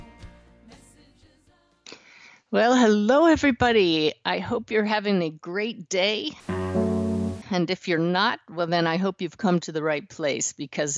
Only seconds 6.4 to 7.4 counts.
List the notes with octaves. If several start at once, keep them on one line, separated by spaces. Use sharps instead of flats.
F#2
F#3 A3